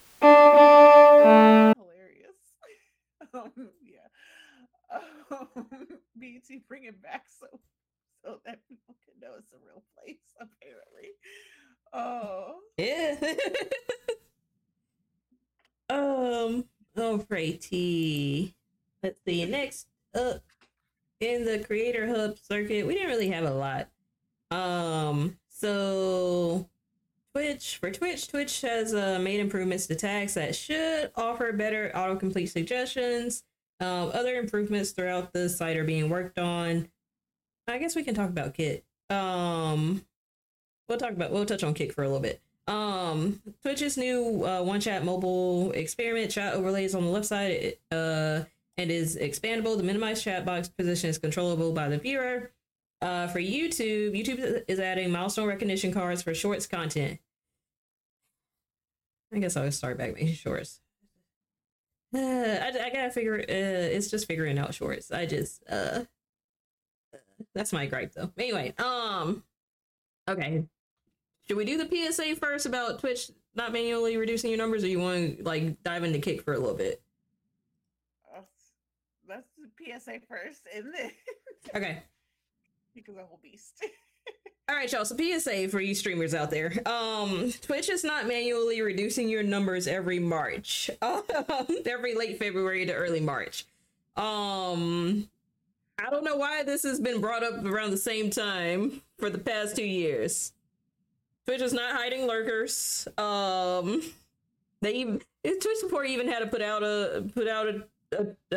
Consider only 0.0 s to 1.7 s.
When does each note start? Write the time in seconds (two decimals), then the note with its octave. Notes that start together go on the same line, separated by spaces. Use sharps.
0.23 D4
0.55 D4
1.21 A3